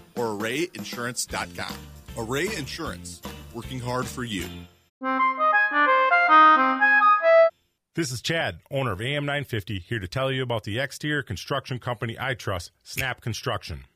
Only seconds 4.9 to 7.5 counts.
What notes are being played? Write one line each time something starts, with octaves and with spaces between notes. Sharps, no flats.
C4
C6
D#5
G#5
D4
C5
F5
D#4
C4
G#5
D#6
E5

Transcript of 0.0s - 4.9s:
or arrayinsurance.com. Array Insurance, working hard for you.